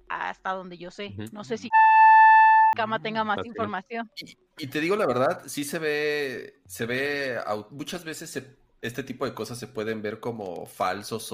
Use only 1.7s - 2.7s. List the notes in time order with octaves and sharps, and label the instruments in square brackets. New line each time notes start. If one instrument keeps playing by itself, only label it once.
[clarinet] A5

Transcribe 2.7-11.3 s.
Kama tenga más información. Y, te digo la verdad, sí se ve, se ve, muchas veces este tipo de cosas se pueden ver como falsos